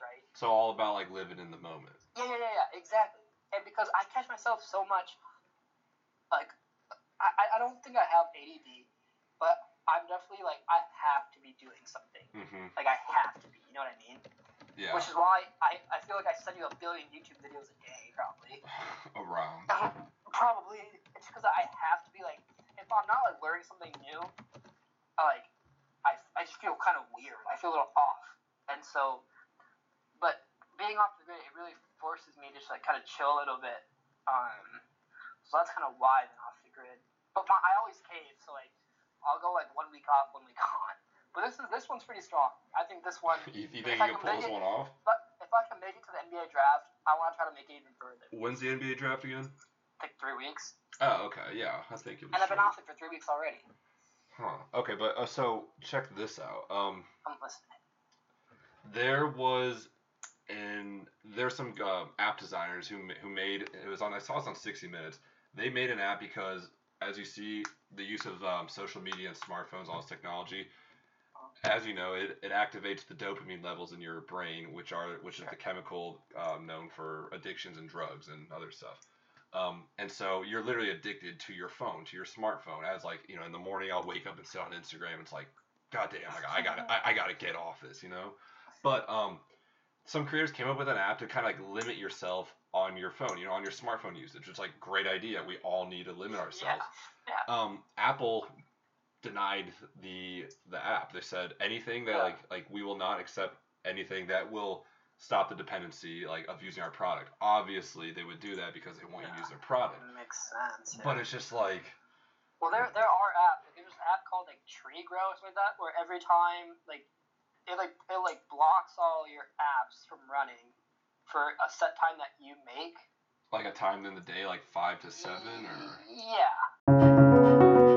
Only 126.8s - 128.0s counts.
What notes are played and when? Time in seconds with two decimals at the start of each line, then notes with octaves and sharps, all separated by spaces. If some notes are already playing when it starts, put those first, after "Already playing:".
126.88 C#3
127.02 C#3
127.17 C#3
127.31 B3
127.46 B3
127.60 F#4
127.75 B3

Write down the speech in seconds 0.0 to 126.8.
right? So all about like living in the moment. Yeah, yeah, yeah, yeah, exactly. And because I catch myself so much, like, I, I- don't think I have ADD, but I'm definitely like I have to be doing something. hmm Like I have to be. You know what I mean? Yeah. Which is why I, I feel like I send you a billion YouTube videos a day, probably. Around. probably. It's because I have to be like, if I'm not like learning something new, I like, I, I just feel kind of weird. I feel a little off. And so, but being off the grid, it really forces me to just like kind of chill a little bit. Um, so that's kind of why I've been off the grid. But my, I always cave, so like, I'll go like one week off, one week on. But this is this one's pretty strong. I think this one. You, think you can pull this it- one off? But if I can make it to the NBA draft, I want to try to make it even further. When's the NBA draft again? Like three weeks, Oh, okay. Yeah, I think it was. and I've been off it for three weeks already. Huh. Okay, but uh, so check this out. Um, I'm listening. there was and there's some uh, app designers who who made it was on I saw this on 60 Minutes. They made an app because as you see the use of um, social media and smartphones, all this technology, as you know, it, it activates the dopamine levels in your brain, which are which is the chemical um, known for addictions and drugs and other stuff. Um, and so you're literally addicted to your phone, to your smartphone. As like you know, in the morning I'll wake up and sit on Instagram. It's like, God damn, I got I gotta I, I gotta get off this, you know. But um, some creators came up with an app to kind of like limit yourself on your phone, you know, on your smartphone usage. It's like great idea. We all need to limit ourselves. Yeah. Yeah. Um, Apple denied the the app. They said anything that Yeah. like like we will not accept anything that will stop the dependency like of using our product. Obviously, they would do that because they want you to use their product. Makes sense. Yeah. But it's just like Well, there there are apps. There's an app called like Tree Grow or something like that, where every time like it like it like blocks all your apps from running for a set time that you make. like a time in the day, like five to seven, or Yeah.